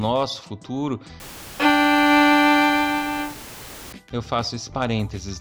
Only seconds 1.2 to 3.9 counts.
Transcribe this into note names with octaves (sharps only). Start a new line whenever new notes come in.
D4 G5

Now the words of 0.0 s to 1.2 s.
nosso futuro,